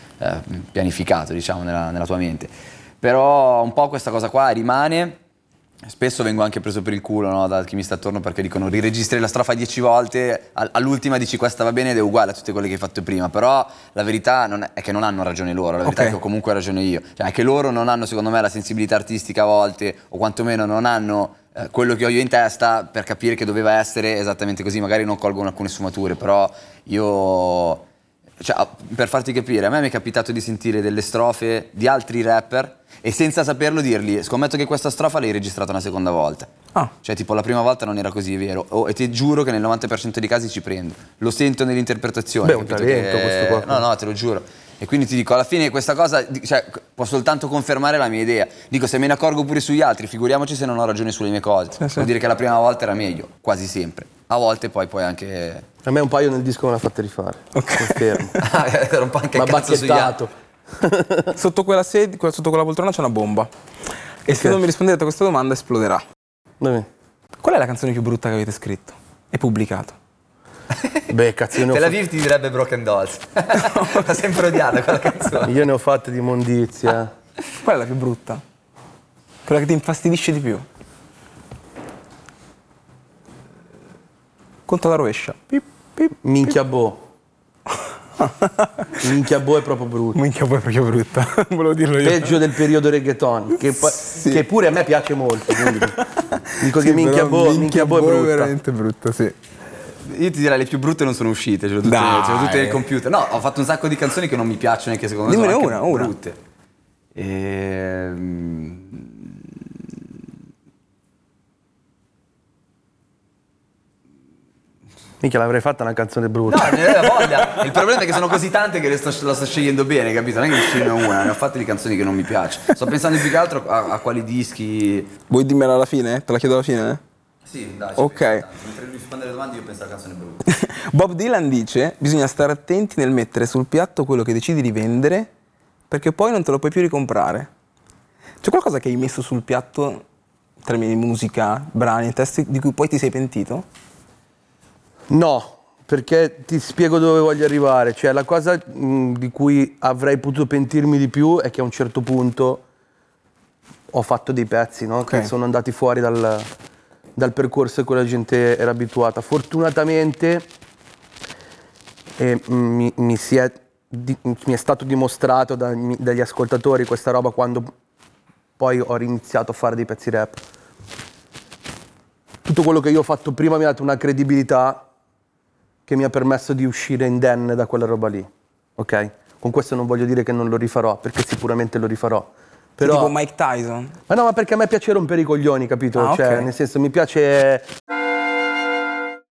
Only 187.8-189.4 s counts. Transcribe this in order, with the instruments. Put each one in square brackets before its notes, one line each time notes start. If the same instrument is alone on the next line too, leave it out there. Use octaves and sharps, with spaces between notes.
[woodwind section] B3 D4 B4 C5 F5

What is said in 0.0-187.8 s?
eh, pianificato, diciamo, nella, nella tua mente. Però un po' questa cosa qua rimane. Spesso vengo anche preso per il culo no, da chi mi sta attorno perché dicono riregistri la strofa dieci volte, al- all'ultima dici questa va bene ed è uguale a tutte quelle che hai fatto prima, però la verità non è, che non hanno ragione loro, la verità Ok. è che ho comunque ragione io, cioè è che loro non hanno secondo me la sensibilità artistica a volte o quantomeno non hanno eh, quello che ho io in testa per capire che doveva essere esattamente così. Magari non colgono alcune sfumature, però io... Cioè, ah, per farti capire, a me mi è capitato di sentire delle strofe di altri rapper e senza saperlo dirgli, scommetto che questa strofa l'hai registrata una seconda volta. Ah. Cioè, tipo, la prima volta non era così vero. Oh, e ti giuro che nel 90% dei casi ci prendo. Lo sento nell'interpretazione. Beh, un talento che- questo qua. No, no, te lo giuro. E quindi ti dico, alla fine questa cosa cioè, può soltanto confermare la mia idea. Dico, se me ne accorgo pure sugli altri, figuriamoci se non ho ragione sulle mie cose. Sì, sì. Vuol dire che la prima volta era meglio, quasi sempre. A volte poi puoi anche... A me un paio nel disco me l'ha fatta rifare. Confermo. era un po' anche Ma cazzo sugli altri. Sotto quella, sedi- que- sotto quella poltrona c'è una bomba. E se Ok. non mi rispondete a questa domanda esploderà. Vabbè. Qual è la canzone più brutta che avete scritto e pubblicato? Beh, cazzo, Tel fa- Aviv ti direbbe Broken Dolls. L'ho sempre odiata quella canzone. io ne ho fatte di immondizia. Qual è la più brutta? Quella che ti infastidisce di più? Conto alla rovescia. Pip, pip. Minchia boh. Minchia boh è proprio brutto. Minchia, poi è proprio brutta. Volevo dirlo io. Peggio del periodo reggaeton, che, poi- che pure a me piace molto. quindi dico che Sì, minchia però boh, minchia boh è brutta. veramente brutta, sì. Io ti direi le più brutte non sono uscite, ce le ho tutte, ce le ho tutte nel computer. No, ho fatto un sacco di canzoni che non mi piacciono e che secondo me Dimmene sono anche una, una. brutte. Ehm, Minchia l'avrei fatta una canzone brutta. No, ne aveva voglia. Il problema è che sono così tante che le sto, la sto scegliendo bene, capito? Non è che ne scegliendo una, ne ho fatte di canzoni che non mi piacciono. Sto pensando più che altro a, a quali dischi. Vuoi dirmela alla fine? Te la chiedo alla fine? Sì, dai. Ok. Mentre lui risponde alle domande io penso alla canzone brutta. Bob Dylan dice: Bisogna stare attenti nel mettere sul piatto quello che decidi di vendere, perché poi non te lo puoi più ricomprare. C'è qualcosa che hai messo sul piatto, in termini di musica, brani, testi, di cui poi ti sei pentito? No, perché ti spiego dove voglio arrivare. Cioè, la cosa mh, di cui avrei potuto pentirmi di più è che a un certo punto ho fatto dei pezzi no? che Ok. sono andati fuori dal, dal percorso a cui la gente era abituata. Fortunatamente eh, mi, mi è, di- mi è stato dimostrato da- dagli ascoltatori questa roba quando poi ho iniziato a fare dei pezzi rap. Tutto quello che io ho fatto prima mi ha dato una credibilità che mi ha permesso di uscire indenne da quella roba lì. Ok? Con questo non voglio dire che non lo rifarò, perché sicuramente lo rifarò. Però... Tipo Mike Tyson. Ma no, ma perché a me piace rompere i coglioni, capito? Ah, cioè, ok. nel senso, mi piace.